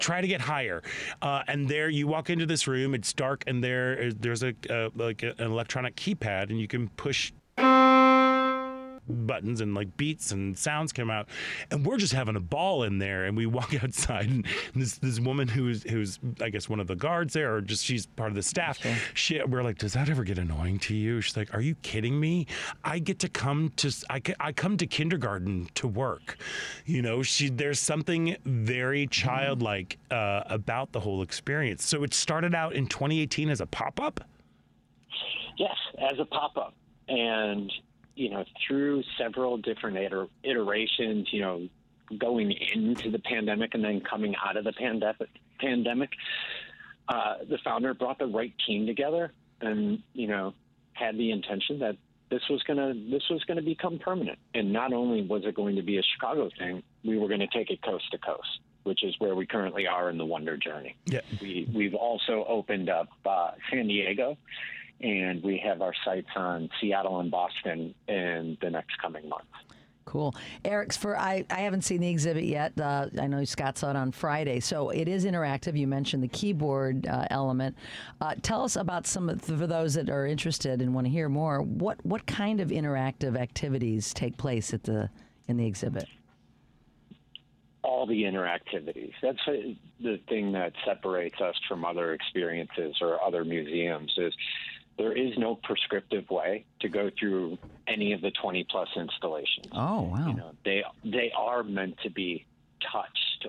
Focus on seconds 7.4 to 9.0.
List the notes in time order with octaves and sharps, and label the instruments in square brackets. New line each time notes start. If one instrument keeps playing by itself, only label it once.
[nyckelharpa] C4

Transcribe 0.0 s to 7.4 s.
try to get higher. Uh, and there, you walk into this room. It's dark, and there there's a uh, like a, an electronic keypad, and you can push